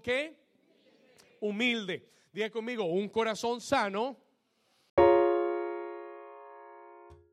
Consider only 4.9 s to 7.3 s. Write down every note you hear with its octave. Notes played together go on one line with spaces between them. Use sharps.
F4 G#4 C#5 A#5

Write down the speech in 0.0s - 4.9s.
que humilde. Diga conmigo, un corazón sano.